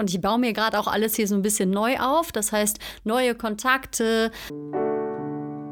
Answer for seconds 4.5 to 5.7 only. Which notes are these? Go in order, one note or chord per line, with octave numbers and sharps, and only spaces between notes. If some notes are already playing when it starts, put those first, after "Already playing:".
Already playing: D3 D4
A3 D4 F#4
D3